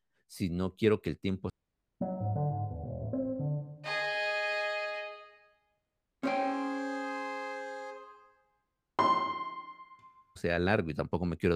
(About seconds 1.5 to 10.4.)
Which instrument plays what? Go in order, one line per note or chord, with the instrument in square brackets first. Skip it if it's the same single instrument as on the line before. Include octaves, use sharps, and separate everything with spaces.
[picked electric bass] F#3
G#2
D3
G#2
E2
E1
A1
C4
D3
[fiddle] G#4 D#5
[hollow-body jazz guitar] C#4 C#5 G5 [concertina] G#4 C5
[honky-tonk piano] C6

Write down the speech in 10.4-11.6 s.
sea largo y tampoco me quiero